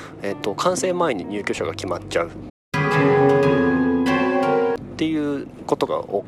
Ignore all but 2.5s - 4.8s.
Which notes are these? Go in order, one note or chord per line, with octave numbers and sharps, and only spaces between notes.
B3 C#4 G4 G#4 B4
F#2 C#3 E3 G#4 A5
B3
F2 G#5
F#4 C5 C#5 G5 A5 B5
A#4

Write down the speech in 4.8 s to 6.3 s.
ていうことが起